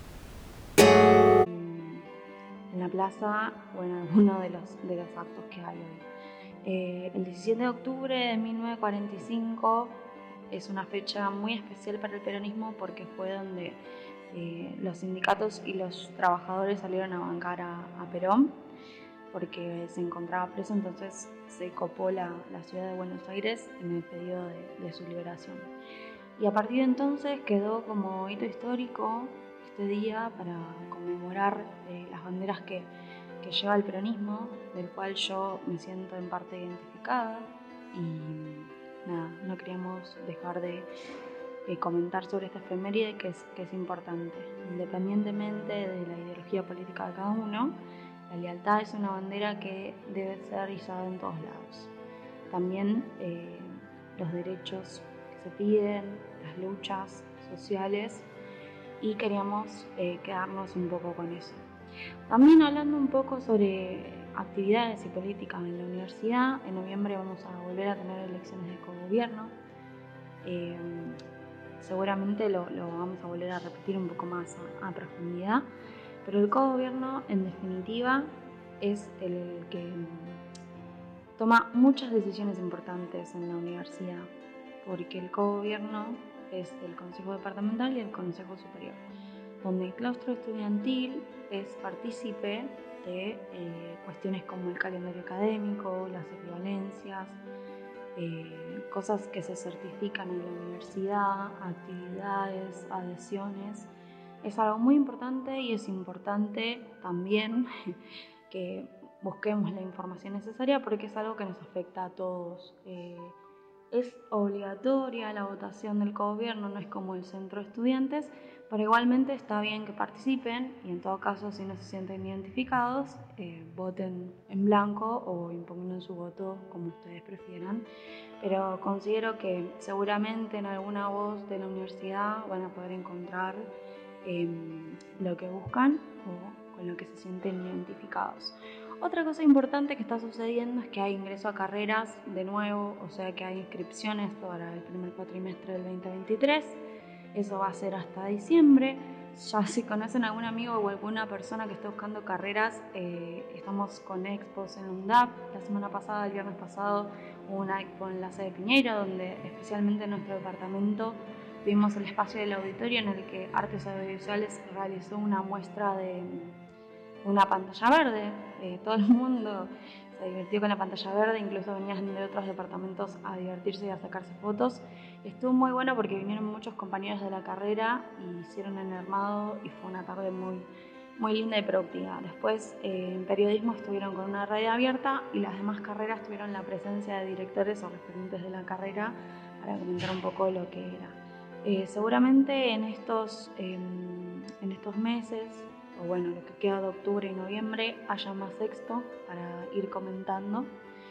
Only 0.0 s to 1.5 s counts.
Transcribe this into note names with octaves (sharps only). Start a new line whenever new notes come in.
G#2 F#3 A3 F#4 G#4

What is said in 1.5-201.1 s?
En la plaza o en alguno de los, de los actos que hay hoy. Eh, el 17 de octubre de 1945 es una fecha muy especial para el peronismo porque fue donde eh, los sindicatos y los trabajadores salieron a bancar a, a Perón porque se encontraba preso, entonces se copó la, la ciudad de Buenos Aires en el pedido de, de su liberación. Y a partir de entonces quedó como hito histórico este día para conmemorar eh, las banderas que, que lleva el peronismo, del cual yo me siento en parte identificada y nada, no queríamos dejar de eh, comentar sobre esta efeméride que es, que es importante. Independientemente de la ideología política de cada uno, la lealtad es una bandera que debe ser izada en todos lados. También eh, los derechos que se piden, las luchas sociales y queríamos eh, quedarnos un poco con eso. También hablando un poco sobre actividades y políticas en la universidad, en noviembre vamos a volver a tener elecciones de cogobierno. Eh, seguramente lo, lo, vamos a volver a repetir un poco más a, a profundidad, pero el cogobierno en definitiva es el que toma muchas decisiones importantes en la universidad, porque el cogobierno es el Consejo Departamental y el Consejo Superior, donde el claustro estudiantil es partícipe de eh, cuestiones como el calendario académico, las equivalencias, eh, cosas que se certifican en la universidad, actividades, adhesiones. Es algo muy importante y es importante también que busquemos la información necesaria porque es algo que nos afecta a todos. Eh, Es obligatoria la votación del gobierno, no es como el centro de estudiantes, pero igualmente está bien que participen y en todo caso si no se sienten identificados, eh, voten en blanco o impugnen su voto como ustedes prefieran. Pero considero que seguramente en alguna voz de la universidad van a poder encontrar em, lo que buscan o con lo que se sienten identificados. Otra cosa importante que está sucediendo es que hay ingreso a carreras de nuevo, o sea que hay inscripciones para el primer cuatrimestre del 2023. Eso va a ser hasta diciembre. Ya si conocen a algún amigo o alguna persona que esté buscando carreras, eh, estamos con expos en UNDAP. La semana pasada, el viernes pasado, hubo una expo en la sede de Piñeiro, donde especialmente en nuestro departamento tuvimos el espacio del auditorio en el que Artes Audiovisuales realizó una muestra de una pantalla verde. Eh, todo el mundo se divirtió con la pantalla verde, incluso venían de otros departamentos a divertirse y a sacarse fotos. Estuvo muy bueno porque vinieron muchos compañeros de la carrera y hicieron el armado y fue una tarde muy, muy linda y productiva. Después eh, en periodismo estuvieron con una radio abierta y las demás carreras tuvieron la presencia de directores o referentes de la carrera para comentar un poco lo que era. Eh, seguramente en estos, en estos meses o bueno, lo que queda de octubre y noviembre, haya más sexto para ir comentando.